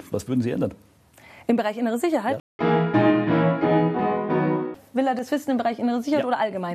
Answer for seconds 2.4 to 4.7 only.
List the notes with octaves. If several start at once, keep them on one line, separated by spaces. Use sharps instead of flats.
E3 A#3 E4 G#4
A#2 G#3 D#4
E3 A#3 C#4 E4
E3 B3 D#4 G#4
G#3 B3 F#4
D#3 F#3 B3 F#4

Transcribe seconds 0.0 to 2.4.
Was würden Sie ändern? Im Bereich innere Sicherheit?